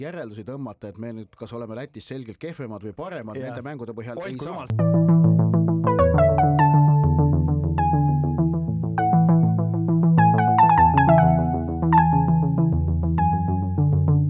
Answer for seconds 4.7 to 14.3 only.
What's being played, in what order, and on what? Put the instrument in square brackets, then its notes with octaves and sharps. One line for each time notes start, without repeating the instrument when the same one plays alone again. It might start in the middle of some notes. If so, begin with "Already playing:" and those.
Already playing: [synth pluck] A2
E3 D5
E3
E3
A2
A2
E3
E3
A2 B4
E2 C#5
D3 E5
D3
F#5
D3
D3 A5
D3
D3
E2
D3
E2
D3
E2
E2 G#5
D3
E2
E2
E3
E3
A2
A2
A2 F#5
E3
E3
A2
E3
E3
E3
E3
A2 G#5
A2 F#5
A2
E3 A5
G#5
E2 A5
C#3 G#5
E3 E5
E2 F#5
E2
E2
E2
E3
A5
E2 G#5
C#3
E3
C#3
E3
E2
E2
E3
F#2 G#5
F#2
F#2
F#2
D3
F#2
D3